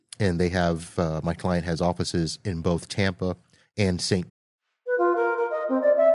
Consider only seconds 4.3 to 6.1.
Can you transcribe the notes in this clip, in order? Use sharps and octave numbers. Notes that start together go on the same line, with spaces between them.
B4
F4
A#4
A#4
D#5
C4
D5
E5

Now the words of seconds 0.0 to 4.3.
And they have, uh, my client has offices in both Tampa and St.